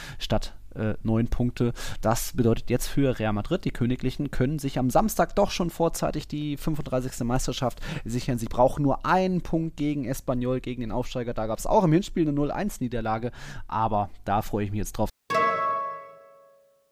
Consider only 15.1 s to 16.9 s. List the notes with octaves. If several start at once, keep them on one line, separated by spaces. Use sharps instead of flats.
C#5 E5